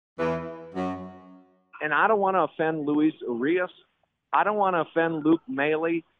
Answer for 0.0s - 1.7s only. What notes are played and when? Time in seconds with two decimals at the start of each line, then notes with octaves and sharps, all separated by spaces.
0.18 E2 E3
0.75 F#2 F#3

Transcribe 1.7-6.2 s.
And I don't want to offend Luis Urias. I don't want to offend Luke Maile.